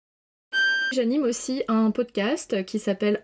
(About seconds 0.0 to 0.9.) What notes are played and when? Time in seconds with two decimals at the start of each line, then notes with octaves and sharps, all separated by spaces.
0.52 G6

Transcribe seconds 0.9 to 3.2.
j'anime aussi un podcast qui s'appelle